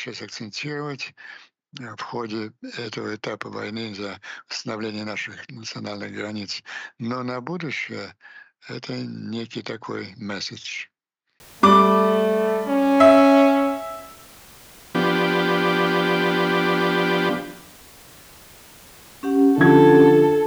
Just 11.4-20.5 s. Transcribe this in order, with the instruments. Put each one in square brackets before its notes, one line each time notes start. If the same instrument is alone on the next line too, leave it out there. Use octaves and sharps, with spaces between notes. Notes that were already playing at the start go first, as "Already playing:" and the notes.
[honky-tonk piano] G3 D6 [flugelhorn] A3
[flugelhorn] C#4
[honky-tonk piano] E5
[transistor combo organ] F3 B3 D4 G4
[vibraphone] C#4 G4 F#5
[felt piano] D3 F3 G#6 [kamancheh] A4